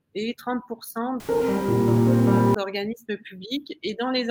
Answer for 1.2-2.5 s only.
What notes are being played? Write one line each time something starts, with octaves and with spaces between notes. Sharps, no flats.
C4 A#4
G3
A#2
A#2
C4
G3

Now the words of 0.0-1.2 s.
et 30%